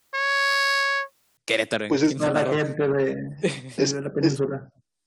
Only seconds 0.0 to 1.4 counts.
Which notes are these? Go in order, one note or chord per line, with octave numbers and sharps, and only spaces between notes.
C#5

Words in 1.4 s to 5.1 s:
Querétaro, pues es la gente de, de la península.